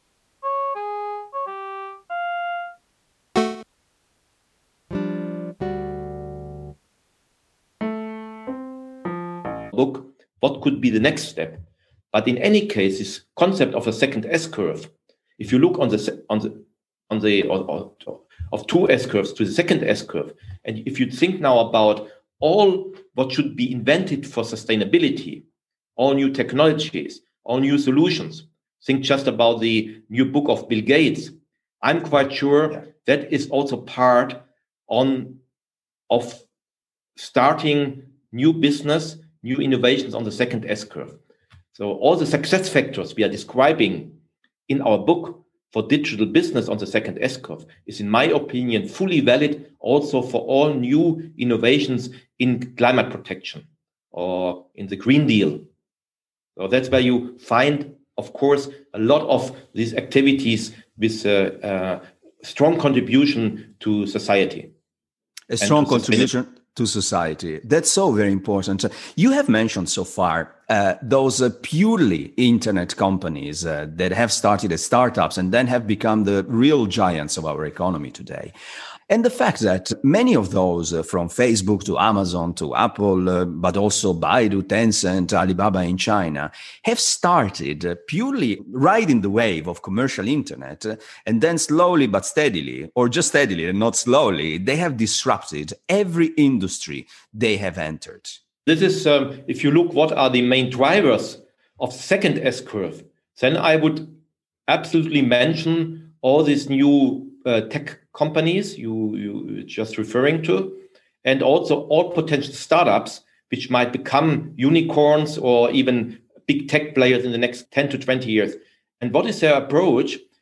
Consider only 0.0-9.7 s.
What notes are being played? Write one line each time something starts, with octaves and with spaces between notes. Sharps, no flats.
C#5
G#4
C#5
G4
F5
A3 F#4
F3 G3 D4
D2 G3 F#4 D5
A3
C4
F3
A1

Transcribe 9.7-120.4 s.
book what could be the next step? But in any case, this concept of a second S curve, if you look on the on the on the or, or, of two S curves to the second S curve, and if you think now about all what should be invented for sustainability, all new technologies, all new solutions, think just about the new book of Bill Gates. I'm quite sure yeah. that is also part on of starting new business new innovations on the second S curve. So all the success factors we are describing in our book for digital business on the second S curve is, in my opinion, fully valid also for all new innovations in climate protection or in the Green Deal. So that's where you find, of course, a lot of these activities with a, uh, strong contribution to society. A strong contribution to society. That's so very important. You have mentioned so far uh, those uh, purely internet companies uh, that have started as startups and then have become the real giants of our economy today. And the fact that many of those, uh, from Facebook to Amazon to Apple, uh, but also Baidu, Tencent, Alibaba in China, have started uh, purely riding the wave of commercial internet. Uh, and then slowly but steadily, or just steadily and not slowly, they have disrupted every industry they have entered. This is, um, if you look, what are the main drivers of second S curve, then I would absolutely mention all these new uh, tech companies you you just referring to, and also all potential startups which might become unicorns or even big tech players in the next 10 to 20 years. And what is their approach?